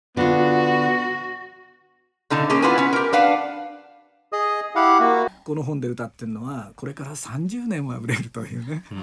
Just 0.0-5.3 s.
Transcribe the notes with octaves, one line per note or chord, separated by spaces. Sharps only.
D3 B3 F4 F#4
A#2 D3 D#4 A5
A#3 C#4 G#4
B3 E4 F4 B4 G#5
B3 C#4
G4 A#4
D4 B4 F5 F#5
G#4 D#5 D#6
E4 G4 F5 F#5
A#3 F#4